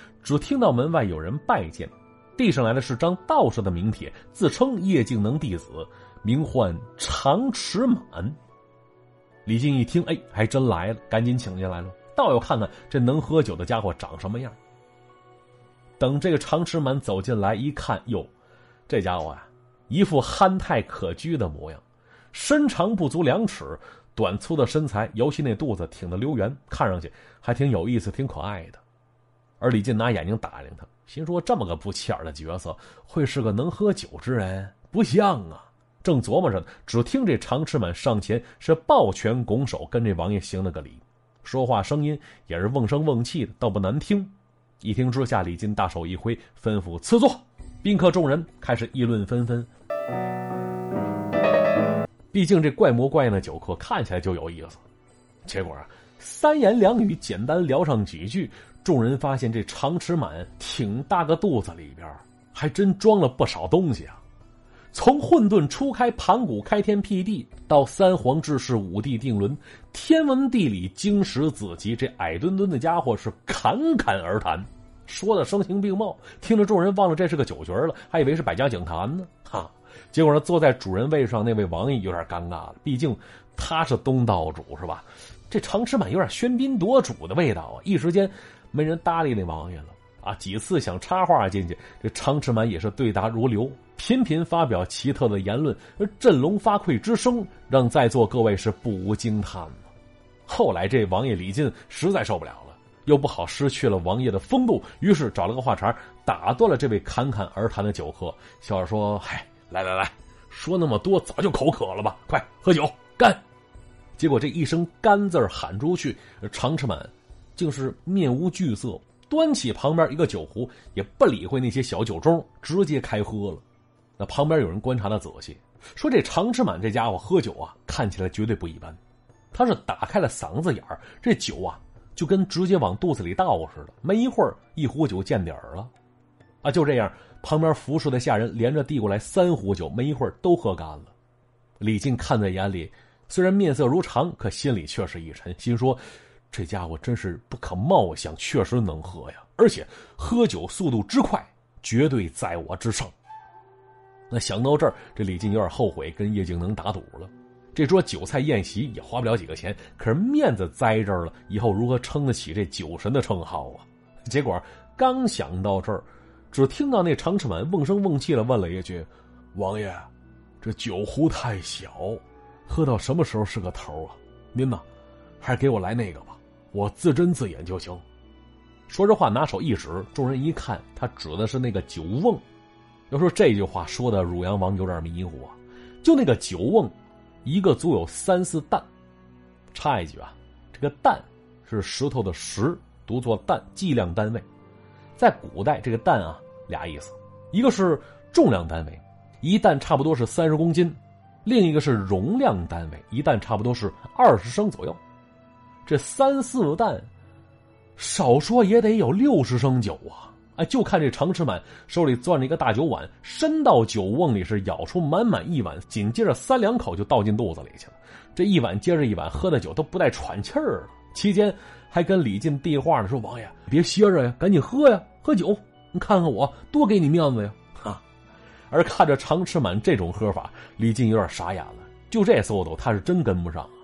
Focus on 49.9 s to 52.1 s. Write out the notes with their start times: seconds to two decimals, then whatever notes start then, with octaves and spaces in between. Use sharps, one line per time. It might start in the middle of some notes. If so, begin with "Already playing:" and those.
Already playing: D5 E5
50.08 B2 F#3
50.50 B2 F#3
50.91 G#2 E3 G3
51.33 G#2 E3 G3 D5 E5
51.43 C#5 D#5
51.54 C#5 D#5
51.64 D5 E5
51.75 A2 E3 G#3